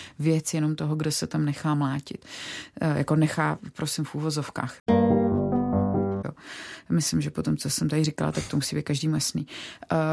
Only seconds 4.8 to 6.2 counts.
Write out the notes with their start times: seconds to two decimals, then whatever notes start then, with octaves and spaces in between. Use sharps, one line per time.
4.88 G2 A#3
5.10 G3
5.31 G1
5.52 B3
5.73 G2
5.94 G3